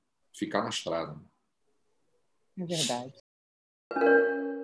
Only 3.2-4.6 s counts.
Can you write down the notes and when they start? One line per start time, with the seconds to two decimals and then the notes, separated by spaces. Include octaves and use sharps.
3.91 B4
3.96 C#4
4.01 A#4
4.06 C#5